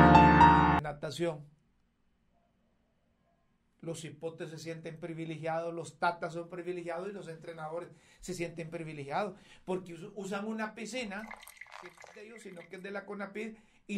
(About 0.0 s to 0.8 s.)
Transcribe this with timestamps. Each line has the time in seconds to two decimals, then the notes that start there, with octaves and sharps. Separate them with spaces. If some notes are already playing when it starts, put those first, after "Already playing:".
Already playing: D#2 D3 F3 A#5
0.15 A5
0.41 A#5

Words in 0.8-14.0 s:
natación los hipotes se sienten privilegiados, los tatas son privilegiados y los entrenadores se sienten privilegiados porque usan una piscina que es de ellos, sino que es de la CONAPID y